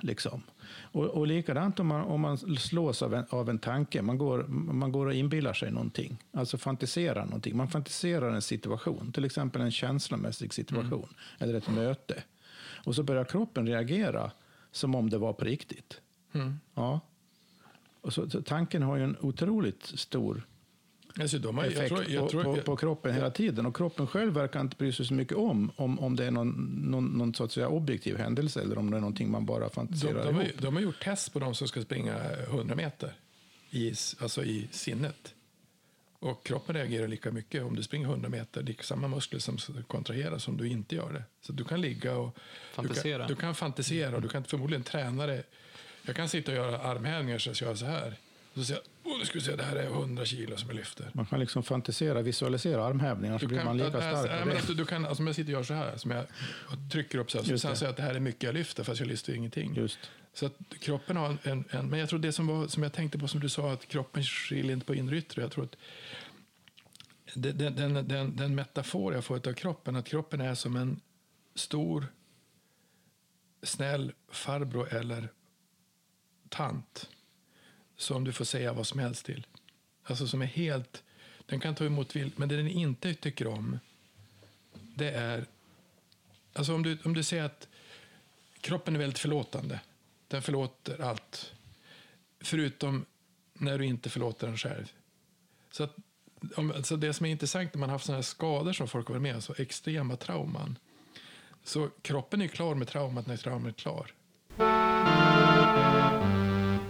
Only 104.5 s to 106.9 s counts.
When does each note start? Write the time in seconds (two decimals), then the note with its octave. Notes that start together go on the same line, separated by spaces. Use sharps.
104.60 F#3 A3
105.06 D#3 F3 F4
105.76 C#3 F3
106.21 G2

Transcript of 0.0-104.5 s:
Liksom? Och, och likadant om man, om man slås av en, av en tanke, man går, man går och inbillar sig någonting, alltså fantiserar någonting. Man fantiserar en situation, till exempel en känslomässig situation mm. eller ett möte. Och så börjar kroppen reagera som om det var på riktigt. Mm. Ja. Och så, så, tanken har ju en otroligt stor Alltså, de har, effekt jag tror, jag tror, på, på, på, kroppen hela tiden. Och kroppen själv verkar inte bry sig så mycket om, om, om det är någon, någon, någon så att säga, objektiv händelse eller om det är någonting man bara fantiserar de, de, har, de har gjort test på de som ska springa 100 meter i, alltså i sinnet. Och kroppen reagerar lika mycket om du springer 100 meter. Det är samma muskler som kontraheras om du inte gör det. Så du kan ligga och fantisera. Du kan, du kan fantisera och du kan förmodligen träna det. Jag kan sitta och göra armhävningar så jag gör så här. Så säger jag, nu ska vi se, det här är 100 kilo som jag lyfter. Man kan liksom fantasera, visualisera armhävningar så blir man lika stark. Alltså, men alltså, du kan, alltså, om jag sitter och gör så här, som jag trycker upp så här, så sen säger jag att det här är mycket jag lyfter, fast jag lyfter ingenting. Just. Så att kroppen har en, en, men jag tror det som, var, som jag tänkte på, som du sa, att kroppen skiljer inte på inre och yttre. Jag tror att den, den, den, den metafor jag får av kroppen, att kroppen är som en stor, snäll farbror eller tant som du får säga vad som helst till. Alltså som är helt... Den kan ta emot vilt, men det den inte tycker om det är... Alltså om du, om du säger att kroppen är väldigt förlåtande. Den förlåter allt. Förutom när du inte förlåter den själv. Så, att, om, alltså det som är intressant när man har haft sådana skador som folk har varit med om, så extrema trauman. Så kroppen är klar med traumat när traumat är klar.